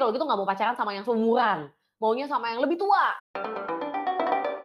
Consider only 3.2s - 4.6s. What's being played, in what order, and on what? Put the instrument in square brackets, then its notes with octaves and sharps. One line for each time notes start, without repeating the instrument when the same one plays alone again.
[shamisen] G3
A3
G3
E3
D4
G4
F#4
E4
F#4
G4
D5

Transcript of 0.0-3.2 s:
kalau gitu nggak mau pacaran sama yang seumuran. Maunya sama yang lebih tua